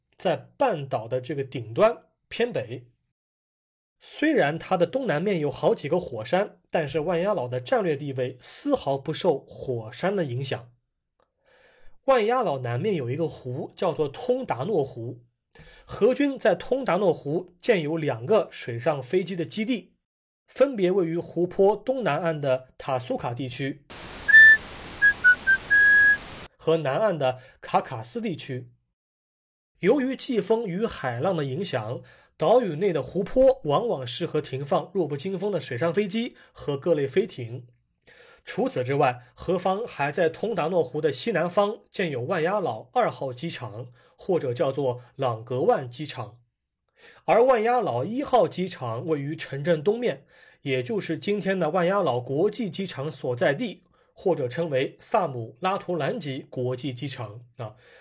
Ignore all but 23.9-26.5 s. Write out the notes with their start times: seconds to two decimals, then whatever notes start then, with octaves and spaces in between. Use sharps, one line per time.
24.29 G#6
24.32 A6
25.02 G#6
25.24 F#6
25.47 G6
25.71 G#6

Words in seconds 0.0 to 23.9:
在半岛的这个顶端偏北。虽然它的东南面有好几个火山，但是万鸭岛的战略地位丝毫不受火山的影响。万鸭岛南面有一个湖，叫做通达诺湖。荷军在通达诺湖建有两个水上飞机的基地，分别位于湖泊东南岸的塔苏卡地区。